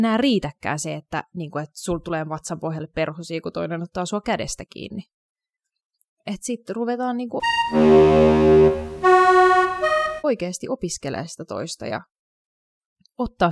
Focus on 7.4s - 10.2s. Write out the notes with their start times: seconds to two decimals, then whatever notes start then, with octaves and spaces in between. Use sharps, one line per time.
7.43 A#5
7.70 D#2
9.03 F#4
9.82 D#5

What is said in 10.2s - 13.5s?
oikeasti opiskelemaan sitä toista ja ottaa